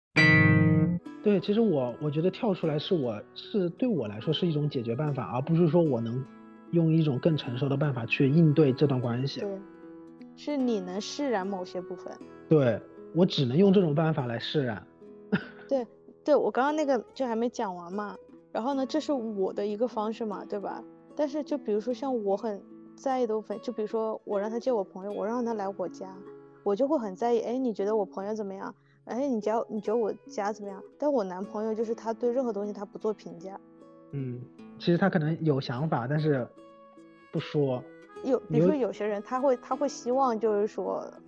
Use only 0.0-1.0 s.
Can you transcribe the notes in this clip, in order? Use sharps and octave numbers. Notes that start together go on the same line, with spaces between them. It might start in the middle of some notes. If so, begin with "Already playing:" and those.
F1 G#2 D#3 F3 B6 D7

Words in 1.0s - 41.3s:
对，其实我我觉得跳出来是我是对我来说是一种解决办法，而不是说我能用一种更成熟的办法去应对这段关系。对，是你能释然某些部分。对我只能用这种办法来释然。对，对我刚刚那个就还没讲完嘛。然后呢，这是我的一个方式嘛，对吧？但是就比如说像我很在意的部分，就比如说我让他见我朋友，我让他来我家，我就会很在意。哎，你觉得我朋友怎么样？哎，你家你觉得我家怎么样？但我男朋友就是他对任何东西他不做评价。嗯，其实他可能有想法，但是不说。有，比如说有些人他会他会希望就是说，